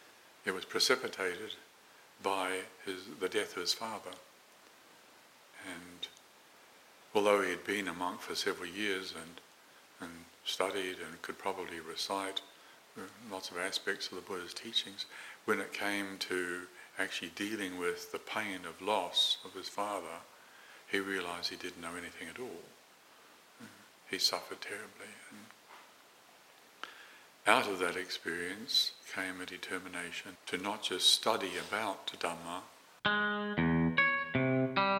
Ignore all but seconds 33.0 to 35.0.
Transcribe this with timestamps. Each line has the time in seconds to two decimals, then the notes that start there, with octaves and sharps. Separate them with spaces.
33.06 G#3
33.58 E2
33.98 C#5
34.35 C3
34.77 G3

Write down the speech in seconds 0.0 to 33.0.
it was precipitated by his, the death of his father. And although he had been a monk for several years and, and studied and could probably recite uh, lots of aspects of the Buddha's teachings, when it came to actually dealing with the pain of loss of his father, he realized he didn't know anything at all. He suffered terribly. And out of that experience came a determination to not just study about Dhamma,